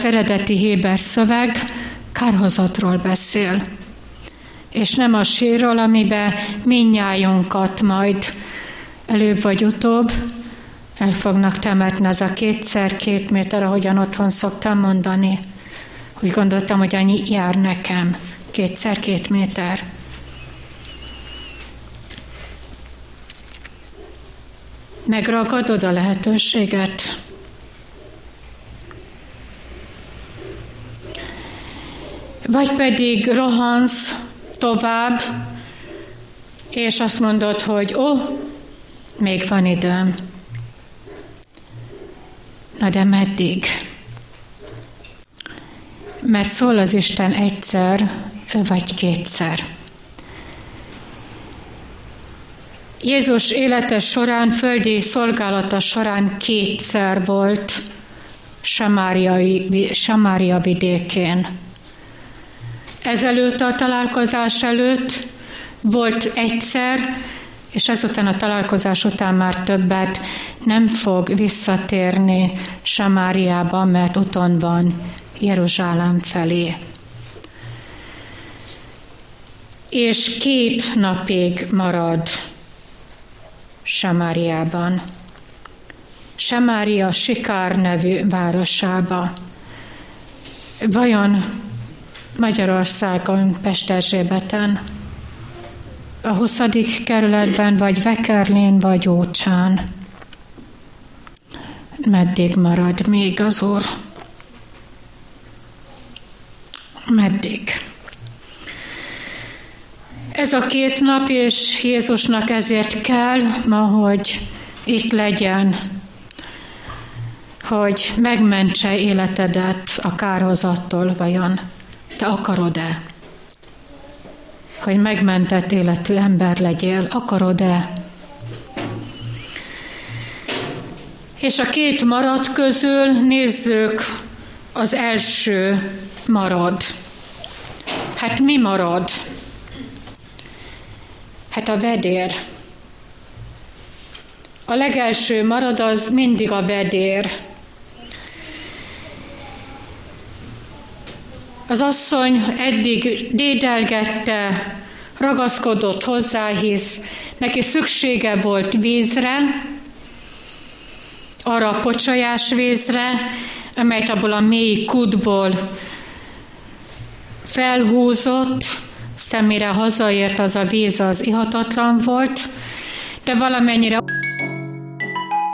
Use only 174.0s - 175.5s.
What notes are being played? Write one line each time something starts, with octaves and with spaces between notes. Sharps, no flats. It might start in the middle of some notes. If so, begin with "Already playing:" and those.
Already playing: C#3 F#3 E4
G#6
C#7
C#3 F#3 E4 C#7
F#3 E4 G#4 B6
B5
G#5